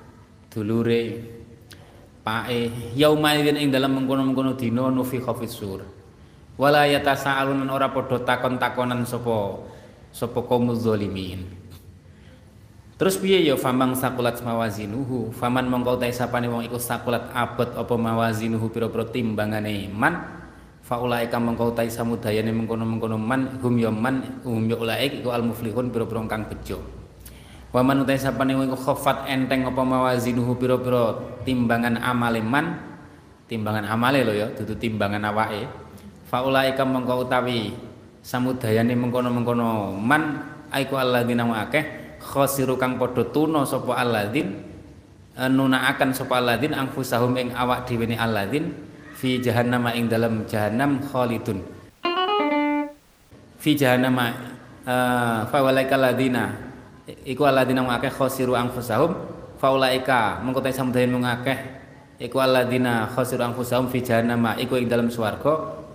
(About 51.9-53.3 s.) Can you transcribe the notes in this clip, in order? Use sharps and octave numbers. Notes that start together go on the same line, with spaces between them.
F4
F#4
G#4
D4
D4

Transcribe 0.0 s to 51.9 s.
dulure pae yauma idzin ing dalam mengkono-mengkono dina nufi khafis sur. Wala yatasaalun ora padha takon-takonan sapa sapa kaum zalimin. Terus piye ya famang sakulat mawazinuhu? Faman mongko ta sapane wong iku sakulat abot apa mawazinuhu pira-pira timbangane man faulaika mongko ta samudayane mengkono-mengkono man hum man hum ya ulaik iku al muflihun pira-pira kang bejo. Waman utai sapane iku khafat enteng apa mawazinuhu pira-pira timbangan amale man timbangan amale lho ya dudu timbangan awake. Faulaika mengko utawi samudayane mengkono-mengkono man aiku alladzina akeh khasiru kang padha tuna sapa alladzin e, nunaaken sapa alladzin angfusahum ing awak dhewe ne alladzin fi jahannam ing dalam jahannam khalidun.